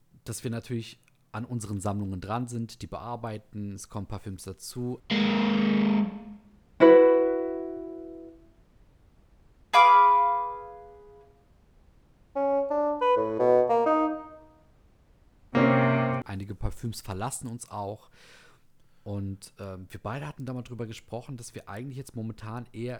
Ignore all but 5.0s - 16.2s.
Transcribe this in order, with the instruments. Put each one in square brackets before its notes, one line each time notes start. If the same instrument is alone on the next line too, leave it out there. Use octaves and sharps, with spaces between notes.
[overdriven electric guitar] G#3 A#3
[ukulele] E4 F#4 B4
[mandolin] G#4 B4 F5 D6
[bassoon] C#4
D4
B4
A2
B2
A#3
D#4
[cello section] C3 [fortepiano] A#3 C4 C#4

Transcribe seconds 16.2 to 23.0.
Einige Parfüms verlassen uns auch. Und äh, wir beide hatten da mal drüber gesprochen, dass wir eigentlich jetzt momentan eher